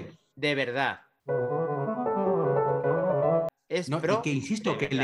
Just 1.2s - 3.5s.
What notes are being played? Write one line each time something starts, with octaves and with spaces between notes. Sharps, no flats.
C#3 B4
B2
D3
E3
D3
C#3
A3
B3
A4
G3
F#3 G4
E3
C#3 B4
A4
C#3 B4
C#3 B4
E3
C#5
F#3
C#3 D5
D3 E5
E3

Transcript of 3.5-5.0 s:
Es No, pro y que insisto, que verdad.